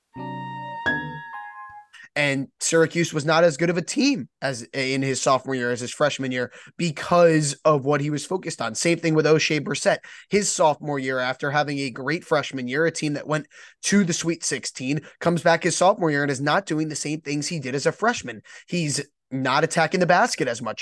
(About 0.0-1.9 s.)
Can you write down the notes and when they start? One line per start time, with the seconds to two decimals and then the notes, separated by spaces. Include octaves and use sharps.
0.16 C3 F#3 D4 A#5
0.86 D#2 D3 B3 G#6
1.33 G#5 C6